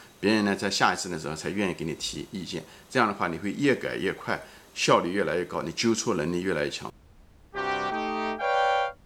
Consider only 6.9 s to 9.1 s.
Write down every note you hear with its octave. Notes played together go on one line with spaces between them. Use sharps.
G2 C3 G3 F#4 G4
A3 D#4 G4
B4 C#5 D5 F5 G5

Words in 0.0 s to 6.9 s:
别人呢在下一次的时候才愿意给你提意见。这样的话，你会越改越快，效率越来越高，你纠错能力越来越强。